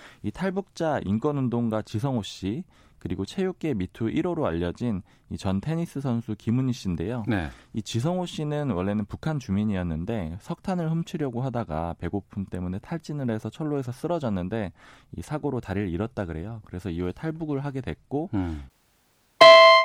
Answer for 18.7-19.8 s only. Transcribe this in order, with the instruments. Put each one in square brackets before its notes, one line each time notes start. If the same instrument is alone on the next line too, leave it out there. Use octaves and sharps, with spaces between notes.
[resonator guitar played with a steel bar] E5 [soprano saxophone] C6